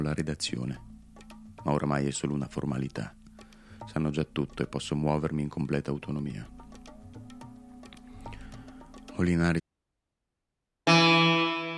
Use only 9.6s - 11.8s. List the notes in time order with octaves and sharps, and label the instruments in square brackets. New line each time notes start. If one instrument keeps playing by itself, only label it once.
[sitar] E3